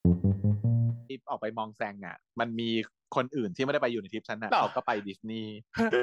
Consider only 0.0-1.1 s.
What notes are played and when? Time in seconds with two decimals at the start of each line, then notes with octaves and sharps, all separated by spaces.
0.05 F2
0.24 G2
0.44 G#2
0.64 A#2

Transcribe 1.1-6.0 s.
ออกไปมองแซงอะ มันมีคนอื่นที่ไม่ได้ไปอยู่ในทริปฉันอะเขาก็ไปดิสนีย์